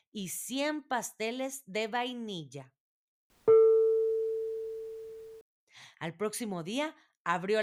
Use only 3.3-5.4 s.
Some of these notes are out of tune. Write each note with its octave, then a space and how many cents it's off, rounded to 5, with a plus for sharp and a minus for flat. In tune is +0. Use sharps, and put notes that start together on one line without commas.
A4 +20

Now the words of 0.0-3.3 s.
y 100 pasteles de vainilla.